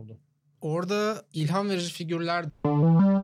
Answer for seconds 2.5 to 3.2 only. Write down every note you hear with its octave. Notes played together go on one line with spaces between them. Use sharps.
D3
E3
G3